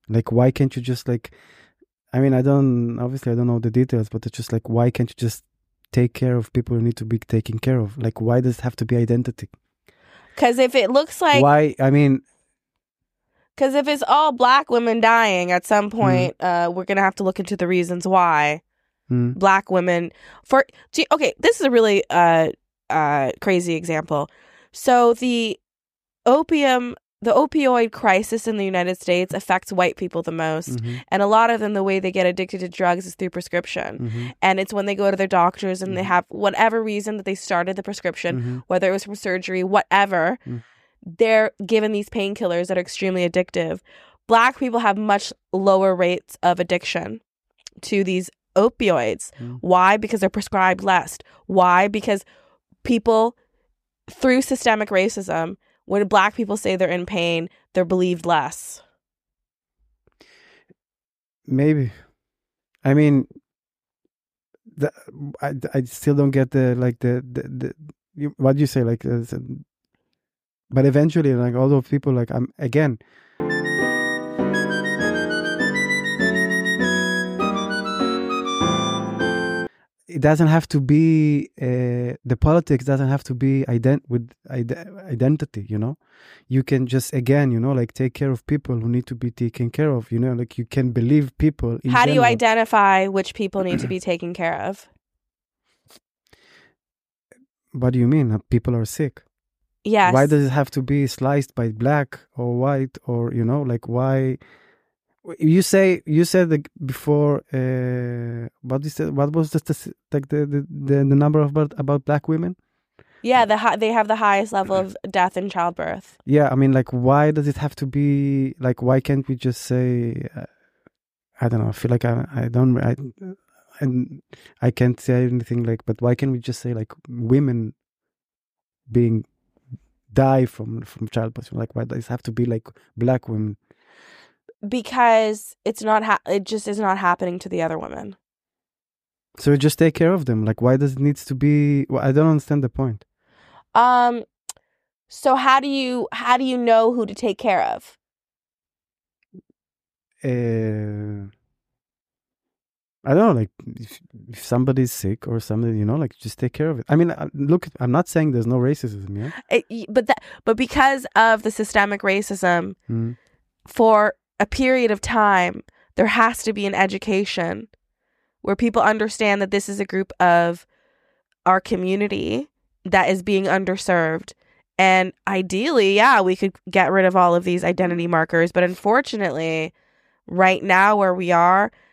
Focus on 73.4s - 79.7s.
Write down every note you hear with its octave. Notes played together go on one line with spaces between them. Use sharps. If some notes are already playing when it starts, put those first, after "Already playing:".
Already playing: D3 F3 A3 C4
A6
A#6
B3 D#4 G4
D3 G3 B3 D#4 F#4
G#6
G6
A#6
F3 A#3 D#4 G#4 G#6
G6
F#6
G6
D3 G3 B3 A6
B6
B6
A#6
F#3 A3 C#4 E4 A6
A#6
A#6
A#6
F#3 B3 E4 G#6 A6
G3 A#3 D#4 G4 D#6
D6
F#6
E6
A#3 C#4 F#4
D#6
D6
A2 E3 G3 C4 F4
F3 A3 C4 G6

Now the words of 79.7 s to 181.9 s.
it doesn't have to be uh, the politics doesn't have to be ident with ide- identity you know you can just again you know like take care of people who need to be taken care of you know like you can believe people in How do you identify which people need to be taken care of? what do you mean Uh, people are sick Yes. Why does it have to be sliced by black or white or you know like why? You say you said like before. Uh, what is the, what was the like the the, the, number of about, about black women? yeah, the they have the highest level of death in childbirth. Yeah, I mean like why does it have to be like why can't we just say? Uh, I don't know. I feel like I I don't I and I can't say anything like. But why can't we just say like women being die from from childbirth? Like why does it have to be like black women? Because it's not ha- it just is not happening to the other women So just take care of them. Like, why does it needs to be? Well, I don't understand the point. um so how do you how do you know who to take care of Uh, I don't know. Like, if, if somebody's sick or something, you know, like just take care of it. I mean, uh, look, I'm not saying there's no racism. Yeah. It- but that but because of the systemic racism Mm. for a period of time there has to be an education where people understand that this is a group of our community that is being underserved. And ideally yeah we could get rid of all of these identity markers but unfortunately right now where we are